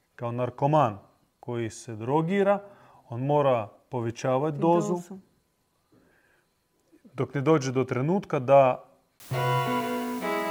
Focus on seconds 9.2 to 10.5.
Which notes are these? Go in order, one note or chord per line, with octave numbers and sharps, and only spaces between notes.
C3 F#4 B4 D#5 F5
B3 A4
F#3 G#3 E4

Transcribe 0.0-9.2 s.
Kao narkoman koji se drogira, on mora povećavati dozu dok ne dođe do trenutka da